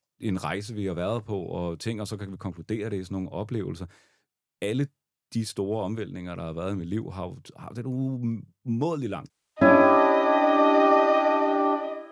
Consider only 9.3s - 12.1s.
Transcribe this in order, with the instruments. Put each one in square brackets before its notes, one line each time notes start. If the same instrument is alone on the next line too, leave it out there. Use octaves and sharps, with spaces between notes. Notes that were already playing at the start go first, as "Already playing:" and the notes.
[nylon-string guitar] C#4 [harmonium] D4 G4 [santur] E4 [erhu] D#5